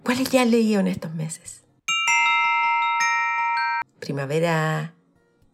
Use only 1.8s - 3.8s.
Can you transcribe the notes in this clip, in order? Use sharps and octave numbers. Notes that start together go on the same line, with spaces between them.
E6 D7 F7
A#5 C7 E7
E6
A#5
A#5
E6
E6 A#6 D7
A#5
A#5
G6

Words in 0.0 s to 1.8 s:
¿Cuáles ya leí en estos meses?